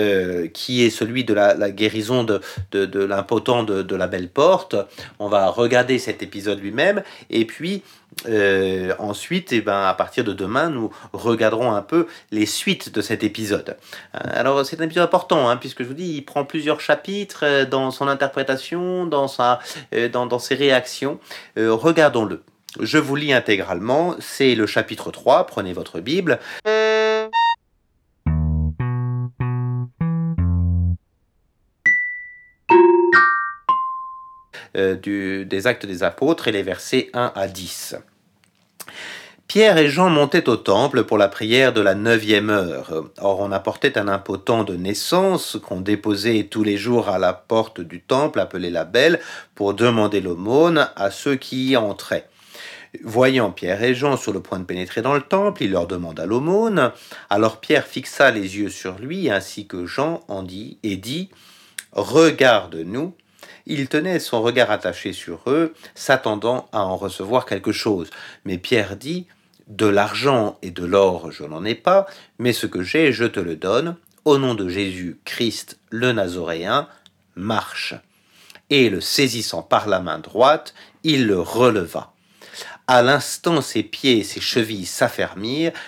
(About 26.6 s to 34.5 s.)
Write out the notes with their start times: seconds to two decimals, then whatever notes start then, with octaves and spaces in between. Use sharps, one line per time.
26.67 A3
27.34 A#5
28.26 D#2
28.80 B2
29.40 B2
30.01 E3
30.38 F2
31.86 B6
32.69 F4 F#4 A#5 E7
33.13 D6 F6 G6 A#6
33.69 C6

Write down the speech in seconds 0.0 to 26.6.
qui est celui de la, guérison de, de, l'impotent de, de, la belle porte. On va regarder cet épisode lui-même, et puis euh, ensuite, eh ben, à partir de demain, nous regarderons un peu les suites de cet épisode. Euh, alors, c'est un épisode important, hein, puisque je vous dis, il prend plusieurs chapitres euh, dans son interprétation, dans, sa, dans, dans ses réactions. Regardons-le. Je vous lis intégralement, c'est le chapitre 3, prenez votre Bible,